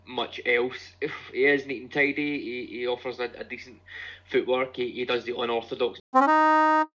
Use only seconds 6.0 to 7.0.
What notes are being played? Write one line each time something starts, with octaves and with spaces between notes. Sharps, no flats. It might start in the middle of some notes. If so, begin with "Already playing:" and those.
C4
C#4
D#4